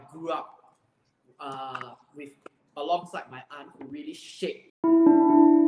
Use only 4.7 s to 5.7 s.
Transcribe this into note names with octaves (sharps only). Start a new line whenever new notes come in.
E4
D4
E4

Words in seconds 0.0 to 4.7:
grew up uh, with alongside my aunt who really shaped